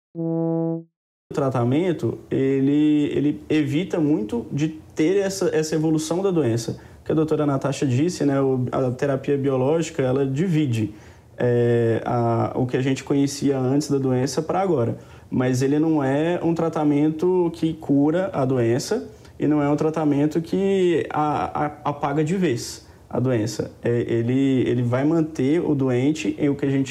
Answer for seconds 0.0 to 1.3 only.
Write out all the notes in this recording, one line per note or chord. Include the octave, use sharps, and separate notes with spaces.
E3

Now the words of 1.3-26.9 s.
tratamento, ele, ele evita muito de ter essa, essa evolução da doença. Que a doutora Natasha disse, né, a terapia biológica, ela divide é, a, o que a gente conhecia antes da doença para agora. Mas ele não é um tratamento que cura a doença e não é um tratamento que a, a, apaga de vez a doença. É, ele, ele vai manter o doente em o que a gente